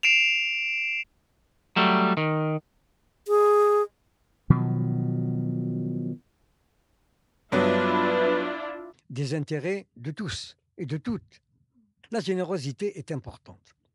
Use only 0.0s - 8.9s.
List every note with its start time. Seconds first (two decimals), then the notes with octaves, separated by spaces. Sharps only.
0.03 C7 D7 E7 F7
1.76 F#3 G3 A3
2.17 D#3
3.28 G#4
4.50 B2 D#3 F3 F#3
7.52 G2 F#3 B3 D4 E4 F4 B4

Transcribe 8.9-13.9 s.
des intérêts de tous et de toutes. La générosité est importante.